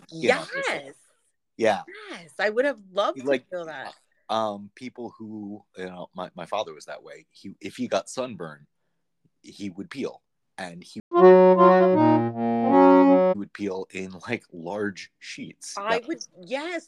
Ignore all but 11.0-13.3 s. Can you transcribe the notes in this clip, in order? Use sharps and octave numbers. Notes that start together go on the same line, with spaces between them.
F4
F#3 F#4
F#3 F4
F#4
F4
A#2 D#4
A#2
C4
F#3 C#4
F#3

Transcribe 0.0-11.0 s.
of skin off yourself. yes yeah yes i would have loved You to like- feel that um people who you know my, my father was that way. He if he got sunburn he would peel and he